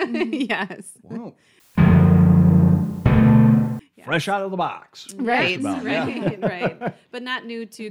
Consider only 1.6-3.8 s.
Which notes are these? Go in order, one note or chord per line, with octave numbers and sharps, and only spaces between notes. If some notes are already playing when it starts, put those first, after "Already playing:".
F#2 D3 F3 G#3
B2 D3 A3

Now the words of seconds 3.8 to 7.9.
fresh out of the box? Right, about, yeah. right, right. But not new to